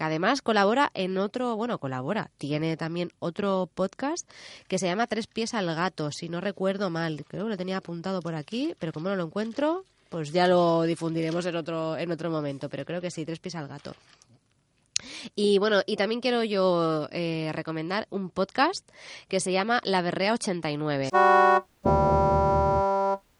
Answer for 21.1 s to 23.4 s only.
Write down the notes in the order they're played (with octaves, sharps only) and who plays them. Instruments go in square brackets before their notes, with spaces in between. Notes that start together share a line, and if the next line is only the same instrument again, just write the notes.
[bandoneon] G3 F#4
[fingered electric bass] D#1 D2 [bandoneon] G3